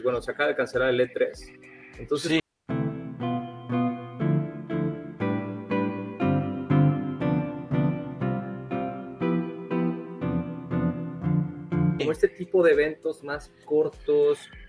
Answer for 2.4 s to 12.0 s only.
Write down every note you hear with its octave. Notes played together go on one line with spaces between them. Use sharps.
D2 C3 E3 A3 E4
B2 B3 F4
B2 B3 F4
D2 D3 F3 A3 E4
D2 D3 F3 A3 E4
A2 G3 D4 G4 B4
A2 G3 D4 G4 B4
G2 D3 G3 C4 F4
G2 D3 G3 C4 F4
D2 C3 F3 B3 D4
D2 C3 F3 B3 D4
C2 C3 G3 C4 F4
C2 C3 G3 C4 F4
F3 B3 E4 G4 B4
F3 B3 E4 G4 B4
E2 C3 F3 B3 D4
E2 C3 F3 B3 D4
F2 D3 F3
F2 D3 F3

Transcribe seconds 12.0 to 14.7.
como este tipo de eventos más cortos,